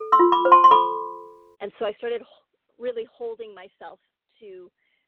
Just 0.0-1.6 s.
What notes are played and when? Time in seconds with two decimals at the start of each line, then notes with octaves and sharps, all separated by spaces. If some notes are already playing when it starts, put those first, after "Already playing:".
Already playing: A4
0.12 C6 E6
0.19 F4
0.32 B5 D6
0.45 C5
0.52 A5 C6
0.64 C6
0.71 A4 B5 D6